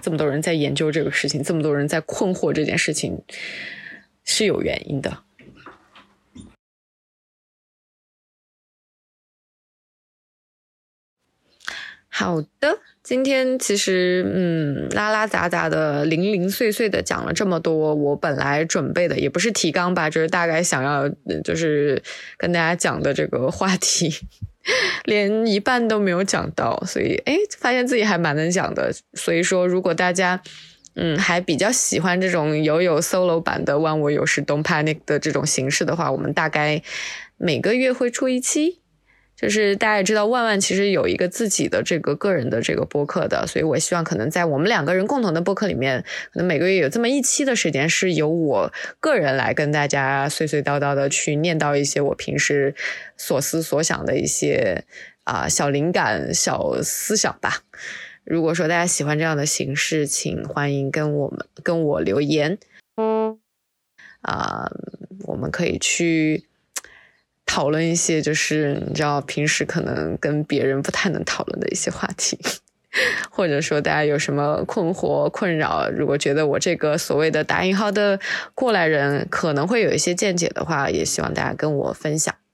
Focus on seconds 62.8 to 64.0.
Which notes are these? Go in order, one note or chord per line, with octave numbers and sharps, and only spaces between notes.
A3